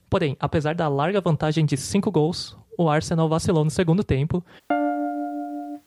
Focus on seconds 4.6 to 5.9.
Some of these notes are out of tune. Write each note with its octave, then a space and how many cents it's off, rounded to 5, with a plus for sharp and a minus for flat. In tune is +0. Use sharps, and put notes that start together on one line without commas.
D4 +0 F5 +15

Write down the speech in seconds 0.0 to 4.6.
Porém, apesar da larga vantagem de 5 gols, o Arsenal vacilou no segundo tempo,